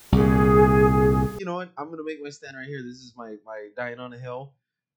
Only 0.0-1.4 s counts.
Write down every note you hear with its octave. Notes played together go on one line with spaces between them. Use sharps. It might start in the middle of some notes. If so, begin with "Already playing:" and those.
C2 A#2 G#4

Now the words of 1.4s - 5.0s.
you know what? I'm gonna make my stand right here. This is my my dying on a hill.